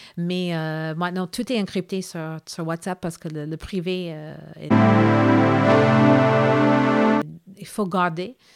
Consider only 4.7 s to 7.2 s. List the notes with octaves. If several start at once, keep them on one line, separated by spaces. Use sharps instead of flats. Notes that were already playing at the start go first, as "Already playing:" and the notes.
Already playing: A2 D3 G3 C4 E4
C3 A3 D4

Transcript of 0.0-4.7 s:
Mais euh, maintenant, tout est encrypté sur, sur WhatsApp parce que le, le privé, euh,